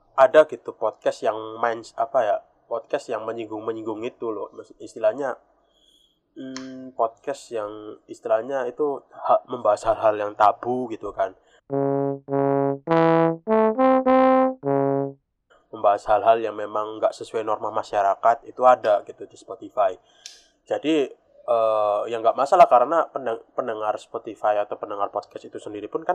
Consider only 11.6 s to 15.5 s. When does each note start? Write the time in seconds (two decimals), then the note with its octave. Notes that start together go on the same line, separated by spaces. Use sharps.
11.71 C#3
12.30 C#3
12.89 E3
13.48 A3
13.77 C4
14.07 C4
14.65 C#3